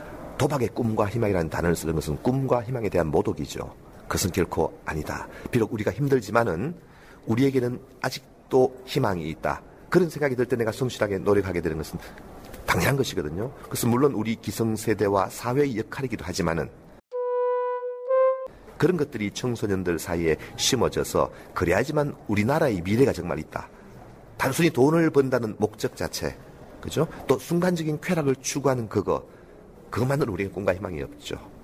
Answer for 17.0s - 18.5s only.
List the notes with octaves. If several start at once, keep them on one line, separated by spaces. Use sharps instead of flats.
B4
C5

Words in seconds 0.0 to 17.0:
도박의 꿈과 희망이라는 단어를 쓰는 것은 꿈과 희망에 대한 모독이죠. 그것은 결코 아니다. 비록 우리가 힘들지만은 우리에게는 아직도 희망이 있다. 그런 생각이 들 때 내가 성실하게 노력하게 되는 것은 당연한 것이거든요. 그래서 물론 우리 기성세대와 사회의 역할이기도 하지만은